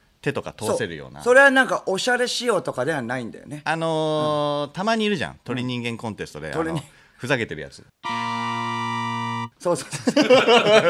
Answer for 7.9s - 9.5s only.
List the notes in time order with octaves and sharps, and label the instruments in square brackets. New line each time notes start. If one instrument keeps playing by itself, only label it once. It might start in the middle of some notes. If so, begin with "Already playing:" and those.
[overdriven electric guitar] A#2 F4 [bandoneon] A#5 B5 D6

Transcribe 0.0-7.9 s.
手とか通せるような。それはなんかおしゃれ仕様とかではないんだよね。あのーたまにいるじゃん。鳥人間コンテストで、あの鳥にふざけてるやつ。